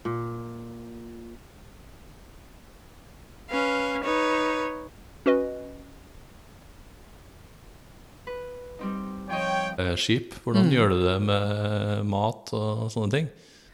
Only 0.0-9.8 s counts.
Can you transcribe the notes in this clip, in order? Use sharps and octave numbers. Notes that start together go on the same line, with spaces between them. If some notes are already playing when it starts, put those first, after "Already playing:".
A#2
C#4 B4 F5
D#4 B4 C#5
C#4 F#4 B4 D#5
B4
G3 C4 D#4
F3 C#5 D#5 G5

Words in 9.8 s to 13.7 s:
skip, hvordan gjør du det med mat og sånne ting?